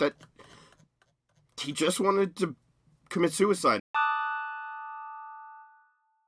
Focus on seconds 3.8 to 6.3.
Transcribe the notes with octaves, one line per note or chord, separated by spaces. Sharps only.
A5 D6 D#6 F#6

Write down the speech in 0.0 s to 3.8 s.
That he just wanted to commit suicide.